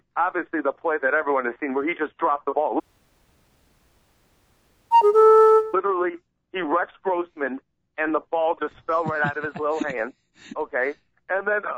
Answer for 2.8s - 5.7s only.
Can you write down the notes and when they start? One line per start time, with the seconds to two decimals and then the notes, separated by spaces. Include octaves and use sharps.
4.92 A#5
5.03 G#4
5.14 A4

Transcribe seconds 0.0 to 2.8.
obviously the play that everyone has seen where he just dropped the ball.